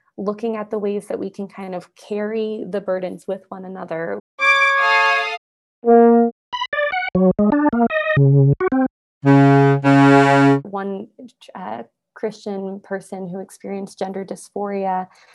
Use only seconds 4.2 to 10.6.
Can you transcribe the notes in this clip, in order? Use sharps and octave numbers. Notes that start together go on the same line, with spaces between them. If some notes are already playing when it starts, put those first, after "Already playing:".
C#5 D6
A4 F5 D#6
A#3
B5
D5
F#5
F#3
G#3
D4
A#3
D#5
C#3
F#4
C4
C#3
C#3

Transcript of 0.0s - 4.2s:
looking at the ways that we can kind of carry the burdens with one another.